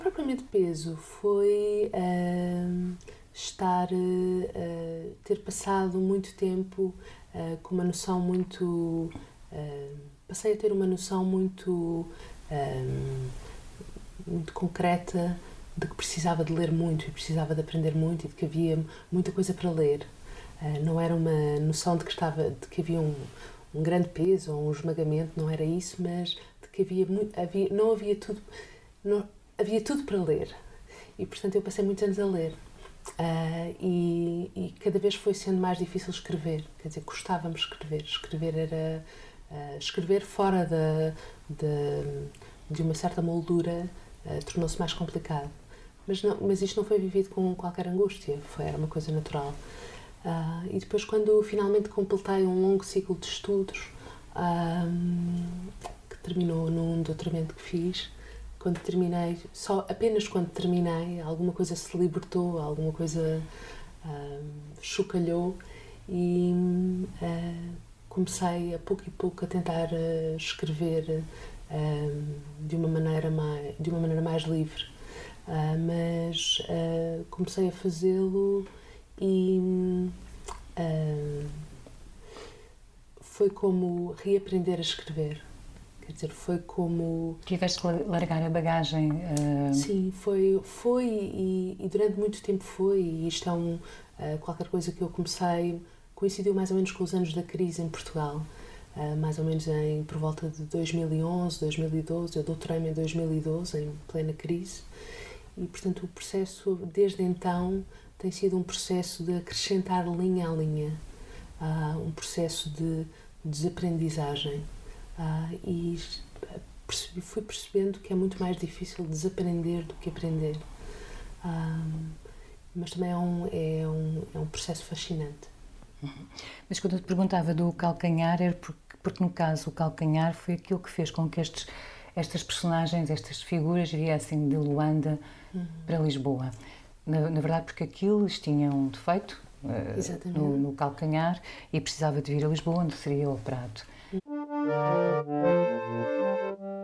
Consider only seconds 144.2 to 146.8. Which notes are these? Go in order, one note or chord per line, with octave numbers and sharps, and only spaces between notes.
D4
D4
D3 A#4 D5
F3
D3
D3
F3 A4 C5
A#2
A#2
D4
G3
G3
G3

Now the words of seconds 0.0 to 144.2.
propriamente peso, foi uh, estar, uh, ter passado muito tempo com uma noção muito. passei a ter uma noção muito, muito concreta de que precisava de ler muito e precisava de aprender muito e de que havia muita coisa para ler. Não era uma noção de que, estava, de que havia um, um grande peso ou um esmagamento, não era isso, mas de que havia, havia não havia tudo, não, havia tudo para ler. E portanto eu passei muitos anos a ler. Uh, e, e, cada vez foi sendo mais difícil escrever, quer dizer, custava-me escrever. Escrever era. Uh, escrever fora da, de, de uma certa moldura uh, tornou-se mais complicado. Mas, não, mas isto não foi vivido com qualquer angústia, foi, era uma coisa natural. Uh, e depois, quando finalmente completei um longo ciclo de estudos, que terminou num doutoramento que fiz, quando terminei, só apenas quando terminei, alguma coisa se libertou, alguma coisa chocalhou e uh, comecei a pouco e pouco a tentar uh, escrever de uma maneira mais de uma maneira mais livre. Mas comecei a fazê-lo e uh, foi como reaprender a escrever. Quer dizer, foi como. Tiveste que largar a bagagem. Uh... Sim, foi, foi e, e, durante muito tempo foi. E isto é um, uh, qualquer coisa que eu comecei. Coincidiu mais ou menos com os anos da crise em Portugal. Uh, mais ou menos em, por volta de 2011, 2012. Eu doutorei-me em 2012, em plena crise. E, portanto, o processo, desde então, tem sido um processo de acrescentar linha a linha, uh, um processo de desaprendizagem. Uh, e percebi, fui percebendo que é muito mais difícil desaprender do que aprender. Uh, mas também é um, é um, é um processo fascinante. Mas quando eu te perguntava do calcanhar, era porque, porque no caso o calcanhar foi aquilo que fez com que estes, estas personagens, estas figuras viessem de Luanda uhum. para Lisboa. Na, na, verdade, porque aquilo tinha um defeito uh, no, no, calcanhar e precisava de vir a Lisboa, onde seria operado. Uhum.